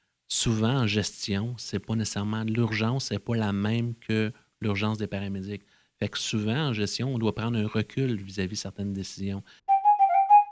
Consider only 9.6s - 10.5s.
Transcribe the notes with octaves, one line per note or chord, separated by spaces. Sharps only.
G5
G#5
G5
F5
G5
G#5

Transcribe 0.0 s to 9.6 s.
souvent en gestion, c'est pas nécessairement l'urgence, c'est pas la même que l'urgence des paramédics. Fait que souvent, en gestion, on doit prendre un recul vis-à-vis de certaines décisions.